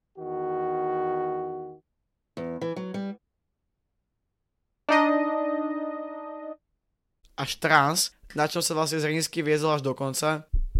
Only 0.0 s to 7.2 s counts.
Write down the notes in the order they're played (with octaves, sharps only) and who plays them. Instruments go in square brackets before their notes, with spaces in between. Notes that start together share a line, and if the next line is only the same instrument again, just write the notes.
[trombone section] E2 D#3 F#4
[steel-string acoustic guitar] E2
E3
F#3
G3
[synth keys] D4 D#4 D#5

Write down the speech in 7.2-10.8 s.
až trans, na čom sa vlastne Zrinsky viezol až do konca.